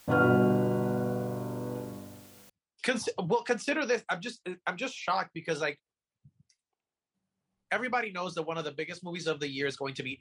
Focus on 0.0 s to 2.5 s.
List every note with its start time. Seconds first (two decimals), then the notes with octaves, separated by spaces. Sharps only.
0.08 G1 B2 F#4 B4 F#5 F6